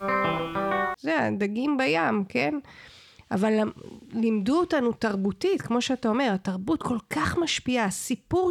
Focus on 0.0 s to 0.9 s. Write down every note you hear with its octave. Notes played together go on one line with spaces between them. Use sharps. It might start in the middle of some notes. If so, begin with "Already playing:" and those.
Already playing: G3
C4
E3
E3
G3
F#4